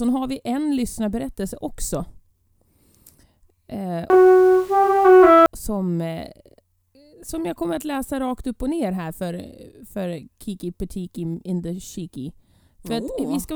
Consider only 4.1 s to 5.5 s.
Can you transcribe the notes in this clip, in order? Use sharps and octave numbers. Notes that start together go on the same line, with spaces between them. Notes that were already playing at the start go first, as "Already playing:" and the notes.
Already playing: F#4
G4
G4
F#4
E4